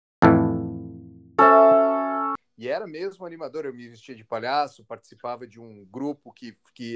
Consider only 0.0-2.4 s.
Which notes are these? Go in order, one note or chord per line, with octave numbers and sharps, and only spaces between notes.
F2 A2 E3
C#4 F#4 A4 C5 E5